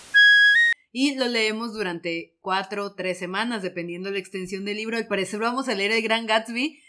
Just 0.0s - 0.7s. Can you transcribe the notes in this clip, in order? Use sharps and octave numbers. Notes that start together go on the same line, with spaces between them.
G#6
A#6